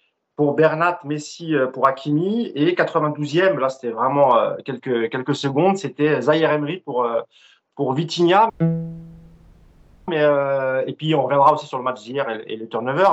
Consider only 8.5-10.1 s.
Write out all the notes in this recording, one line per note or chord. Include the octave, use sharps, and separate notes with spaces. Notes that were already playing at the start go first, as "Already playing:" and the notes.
E3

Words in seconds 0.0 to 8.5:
pour Bernat, Messi pour Hakimi. Et 92e, là, c'était vraiment quelques, quelques secondes, c'était Zaire Emery pour, pour Vitinha.